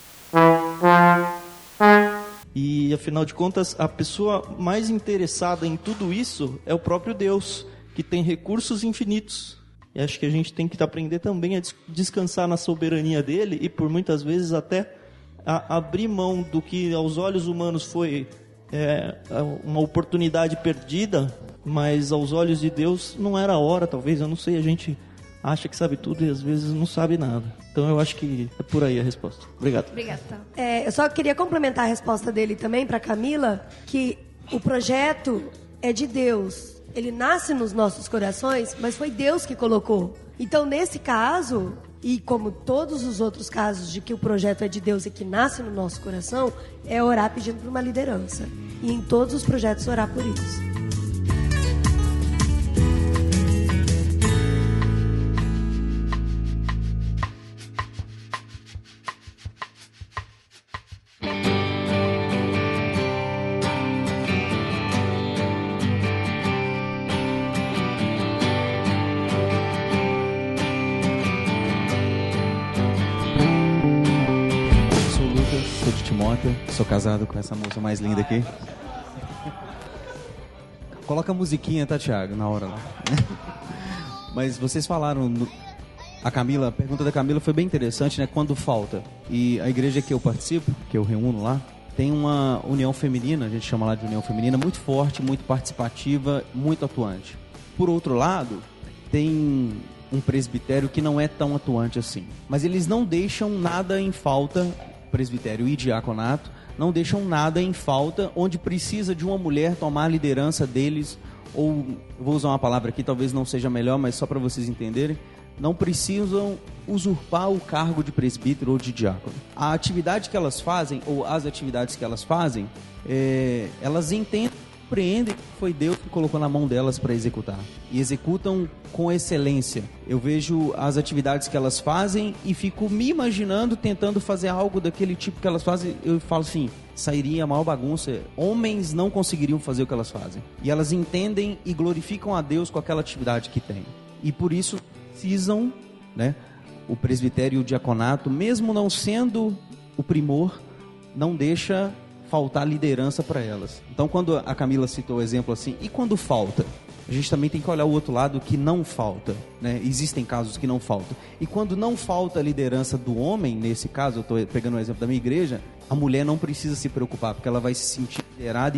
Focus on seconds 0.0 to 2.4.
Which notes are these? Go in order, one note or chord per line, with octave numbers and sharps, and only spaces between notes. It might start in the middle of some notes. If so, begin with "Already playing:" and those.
E3
F3
G#3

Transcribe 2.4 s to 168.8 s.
E afinal de contas, a pessoa mais interessada em tudo isso é o próprio Deus, que tem recursos infinitos. E acho que a gente tem que aprender também a des- descansar na soberania dele e por muitas vezes até a abrir mão do que aos olhos humanos foi é, uma oportunidade perdida, mas aos olhos de Deus não era a hora, talvez, eu não sei, a gente acha que sabe tudo e às vezes não sabe nada. Então eu acho que é por aí a resposta. Obrigado. Obrigada, Tan. É, eu só queria complementar a resposta dele também para Camila, que o projeto é de Deus. Ele nasce nos nossos corações, mas foi Deus que colocou. Então, nesse caso, e como todos os outros casos de que o projeto é de Deus e que nasce no nosso coração, é orar pedindo por uma liderança. E em todos os projetos orar por isso. Timóteo, sou casado com essa moça mais linda aqui. Coloca a musiquinha, tá, Thiago, na hora lá. Mas vocês falaram. no- A Camila, a pergunta da Camila foi bem interessante, né? Quando falta. E a igreja que eu participo, que eu reúno lá, tem uma união feminina, a gente chama lá de união feminina, muito forte, muito participativa, muito atuante. Por outro lado, tem um presbitério que não é tão atuante assim. Mas eles não deixam nada em falta, presbitério e diaconato, não deixam nada em falta onde precisa de uma mulher tomar a liderança deles, ou vou usar uma palavra aqui, talvez não seja melhor, mas só para vocês entenderem, não precisam usurpar o cargo de presbítero ou de diácono. A atividade que elas fazem, ou as atividades que elas fazem, é, elas entendem, compreendem que foi Deus que colocou na mão delas para executar. E executam com excelência. Eu vejo as atividades que elas fazem e fico me imaginando tentando fazer algo daquele tipo que elas fazem. Eu falo assim, sairia a maior bagunça. Homens não conseguiriam fazer o que elas fazem. E elas entendem e glorificam a Deus com aquela atividade que têm. E por isso precisam, né? O presbitério e o diaconato, mesmo não sendo o primor, não deixa faltar liderança para elas. Então, quando a Camila citou o exemplo assim, e quando falta? A gente também tem que olhar o outro lado que não falta, né? Existem casos que não faltam. E quando não falta a liderança do homem, nesse caso, eu estou pegando o exemplo da minha igreja, a mulher não precisa se preocupar, porque ela vai se sentir liderada